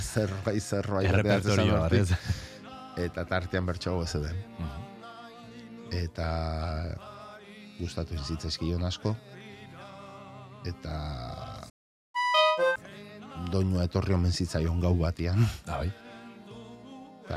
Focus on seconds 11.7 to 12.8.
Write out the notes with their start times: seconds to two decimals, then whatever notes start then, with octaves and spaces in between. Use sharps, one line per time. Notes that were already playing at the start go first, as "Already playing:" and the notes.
12.15 B5
12.34 D#5
12.58 F3 C5